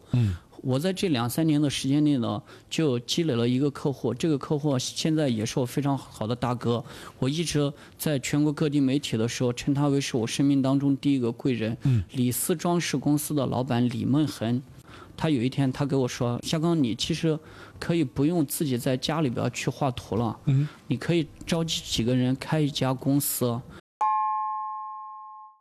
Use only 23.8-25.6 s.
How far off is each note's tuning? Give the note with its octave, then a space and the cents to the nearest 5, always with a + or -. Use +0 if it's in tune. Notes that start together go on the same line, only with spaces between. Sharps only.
A5 -40 C6 +35